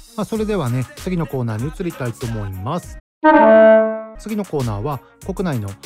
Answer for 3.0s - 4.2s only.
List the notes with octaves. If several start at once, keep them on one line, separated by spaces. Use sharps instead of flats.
D#4
D4
A3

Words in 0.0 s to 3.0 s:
まあそれではね、次のコーナーに移りたいと思います。